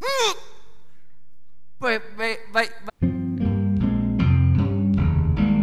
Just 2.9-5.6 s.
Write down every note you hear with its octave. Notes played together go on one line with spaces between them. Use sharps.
G2 F3 C4
G2 G3 A#3
A#1 A#2 G#3 C4
F2 C3 F3 C4
G2 G3 C#4
F1 D#2 C#3
G#1 G#2 G3 A#3